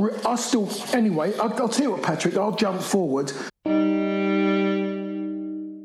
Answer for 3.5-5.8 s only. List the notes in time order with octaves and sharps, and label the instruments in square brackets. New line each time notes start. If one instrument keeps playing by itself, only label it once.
[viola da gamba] G3 [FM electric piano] D#4